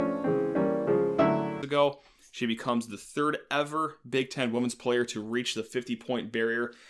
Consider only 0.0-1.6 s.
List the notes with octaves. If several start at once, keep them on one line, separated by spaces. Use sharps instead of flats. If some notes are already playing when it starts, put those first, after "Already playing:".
Already playing: F3 A3 C#4 D4 C#5
C#3 E3 G#3 C4
E3 G3 A#3 C#4
C#3 F3 G#3
D3 F#3 A3 E4 E5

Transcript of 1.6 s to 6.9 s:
ago. She becomes the third ever Big Ten women's player to reach the 50 point barrier